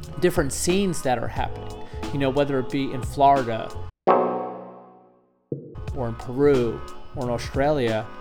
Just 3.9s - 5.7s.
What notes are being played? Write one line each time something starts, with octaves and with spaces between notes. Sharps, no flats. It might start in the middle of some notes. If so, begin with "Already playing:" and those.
B1 F#3 A#3 C4 G#4 C5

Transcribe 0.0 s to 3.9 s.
different scenes that are happening you know whether it be in florida